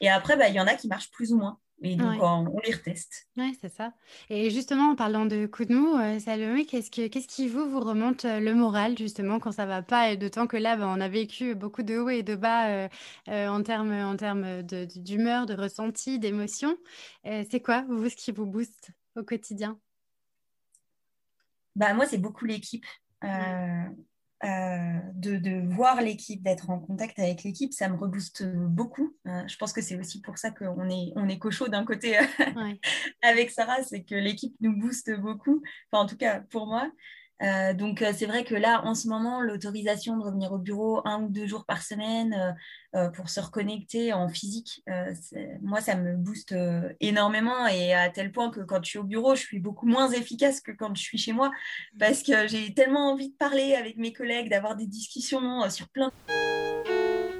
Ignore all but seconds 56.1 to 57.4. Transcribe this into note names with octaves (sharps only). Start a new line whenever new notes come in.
D#3 G#4 A#4 G#5
A3 F4 F#4 A4